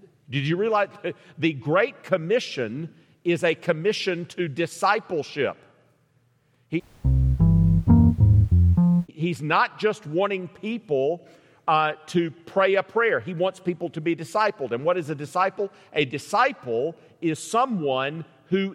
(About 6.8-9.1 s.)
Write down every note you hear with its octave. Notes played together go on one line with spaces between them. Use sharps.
C2
G1 E3
D#1 F#2 E3 A#3
D#1 G#2
F2
F3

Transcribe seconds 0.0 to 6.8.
did you realize the Great Commission is a commission to discipleship? He,